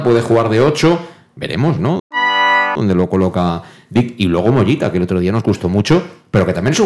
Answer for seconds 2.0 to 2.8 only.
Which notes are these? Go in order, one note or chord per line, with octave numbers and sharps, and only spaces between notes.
G3 B3 D4 B5